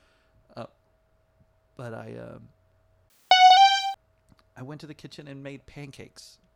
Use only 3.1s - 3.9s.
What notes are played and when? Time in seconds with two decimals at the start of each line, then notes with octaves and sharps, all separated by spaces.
3.31 F#5
3.50 F#5
3.57 G5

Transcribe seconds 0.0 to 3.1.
Uh, but I um,